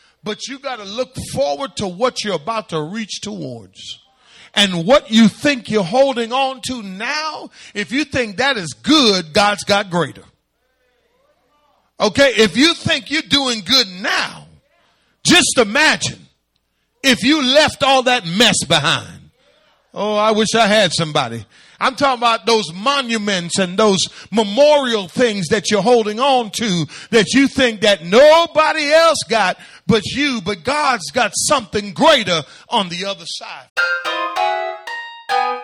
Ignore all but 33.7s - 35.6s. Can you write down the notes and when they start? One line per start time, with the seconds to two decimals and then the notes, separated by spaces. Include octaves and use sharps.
33.77 C5 D#6 F6 G6
34.05 E4 F4 C5 D#5
34.36 F#4 G#4 E5 F#5
34.87 A#5
35.29 B3 G5 G#5